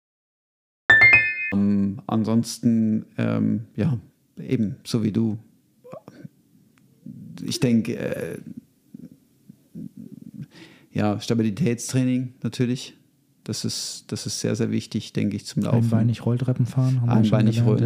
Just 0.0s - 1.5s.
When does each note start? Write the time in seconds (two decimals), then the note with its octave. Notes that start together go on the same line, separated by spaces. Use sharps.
0.90 A6
1.01 C7
1.13 D#7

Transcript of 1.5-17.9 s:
Ähm, ansonsten, ähm, ja, eben, so wie du. Ich denke, äh, ja, Stabilitätstraining natürlich. Das ist, das ist sehr, sehr wichtig, denke ich, zum Laufen. Einbeinig Rolltreppen fahren. haben Einbeinig gelernt, ja.